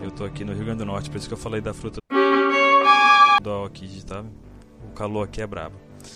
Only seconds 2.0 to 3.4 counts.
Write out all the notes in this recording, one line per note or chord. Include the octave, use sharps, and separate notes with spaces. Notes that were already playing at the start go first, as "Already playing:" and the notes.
C#4 G4
C#5
G#5 D6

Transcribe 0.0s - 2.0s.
Eu tô aqui no Rio Grande do Norte, por isso que eu falei da fruta